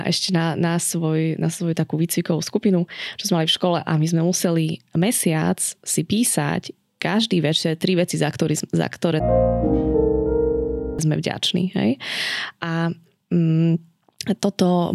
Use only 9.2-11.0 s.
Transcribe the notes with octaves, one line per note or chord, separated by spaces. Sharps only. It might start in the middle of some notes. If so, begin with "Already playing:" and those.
Already playing: A#1 A#2 F3 D#5 F5
C5
C2 C3 D#3 G3 A#4
A#4
A4
A#4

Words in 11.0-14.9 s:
sme vďační. Hej? A mm, toto